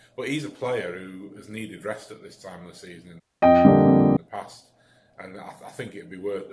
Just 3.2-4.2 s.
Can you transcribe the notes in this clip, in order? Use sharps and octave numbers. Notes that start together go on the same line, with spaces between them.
F2 D#5 G5
D3 G3 A#3 D4
F2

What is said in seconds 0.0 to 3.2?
But he's a player who has needed rest at this time of the season in